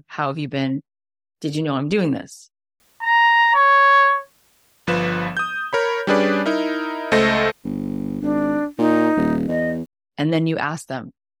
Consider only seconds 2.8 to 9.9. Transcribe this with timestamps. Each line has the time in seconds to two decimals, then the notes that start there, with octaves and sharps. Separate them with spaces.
3.03 A#5
3.54 C#5
4.87 G1 F3 B4 E7
5.37 D#6 G6
5.73 A#4 C#5 B5
6.07 G3 C#4 D4 G#4 B4 D5
6.46 D#4 E4 A#4
7.12 C#2 A3 C5 D#5 A#6
7.64 G1
8.22 G#1 D4
8.79 A#2 D#4
9.17 D#1
9.49 E2 D#5